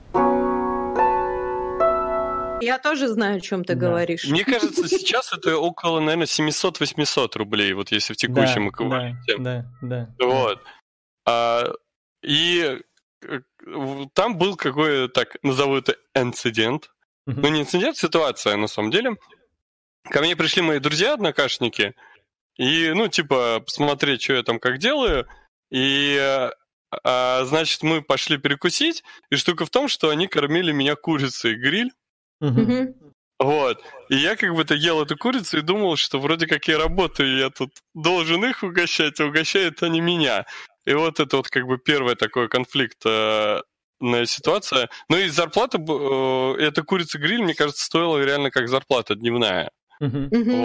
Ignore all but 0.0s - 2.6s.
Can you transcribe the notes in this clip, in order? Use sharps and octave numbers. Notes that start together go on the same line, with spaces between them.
F#3 B3 C#4
B4 A5
E5